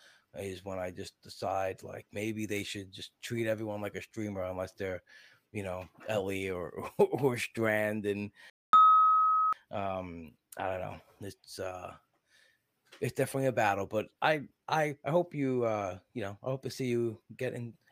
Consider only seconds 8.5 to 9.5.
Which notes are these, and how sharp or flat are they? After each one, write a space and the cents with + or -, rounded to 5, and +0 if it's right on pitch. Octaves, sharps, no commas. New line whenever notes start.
D#6 +40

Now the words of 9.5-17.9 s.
um I don't know. It's uh it's definitely a battle, but I I I hope you uh you know I hope to see you getting